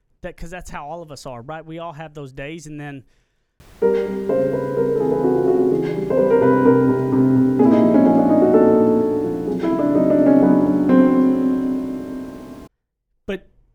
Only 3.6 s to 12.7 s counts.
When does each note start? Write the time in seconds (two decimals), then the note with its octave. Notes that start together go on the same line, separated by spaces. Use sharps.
3.82 G3 A#4
4.06 G3
4.29 C#3 C5
4.53 C#3 B4
4.77 G3 A#4
4.88 A#4
4.95 A4
5.00 E3 G#4
5.11 B4
5.23 C#3 F#4
5.35 F4
5.47 C#3 F#4
5.59 F#4
5.71 E3 G#4
5.95 G3
6.10 C5
6.17 G3 B4
6.30 A#4
6.41 C3 B4
6.65 C3 A#4
6.89 C3
7.12 C3
7.36 C3
7.59 A#2 G#4
7.65 E4
7.71 D#4
7.83 F3
7.94 C#4
8.06 F3 C#4
8.18 D4
8.29 A#2 D#4
8.42 F#4
8.54 A#2 A4
8.77 A#2
9.01 A#2
9.24 F3
9.47 F#3 G#4
9.63 E4
9.72 C#3
9.79 D4
9.95 F#3 D#4
10.10 D4
10.19 C#3
10.26 C#4
10.42 F#3 B3
10.65 F#3
10.89 F#3 C4